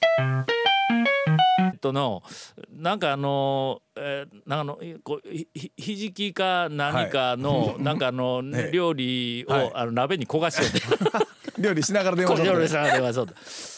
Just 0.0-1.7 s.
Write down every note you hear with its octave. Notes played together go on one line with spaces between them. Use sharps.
E5
C3
A#4
G5
A#3
C#5
D#3
F#5
F#3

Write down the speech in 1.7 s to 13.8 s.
ーっとのなんかあのえーなんかあのこうひひひじきか何かの、なんかあの、 ええ。料理を、はい。あの鍋に焦がしようって料理しながら電こ話料理しながら電話しようって